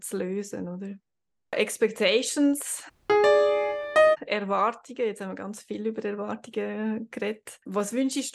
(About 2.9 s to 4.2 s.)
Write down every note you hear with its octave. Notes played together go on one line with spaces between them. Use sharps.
G#4
D5
D#5